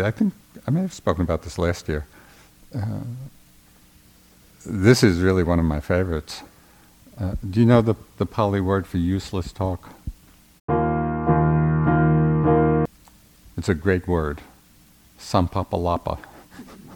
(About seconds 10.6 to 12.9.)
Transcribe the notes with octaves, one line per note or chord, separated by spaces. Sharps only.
D#2 D#3 A#3 F4
D#2 D#3 A#3 F4
D#2 D#3 A#3 F4
D#2 D#3 A#3 F4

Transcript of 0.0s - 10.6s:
I think I may have spoken about this last year. uh, this is really one of my favorites. Uh, do you know the, the Pali word for useless talk?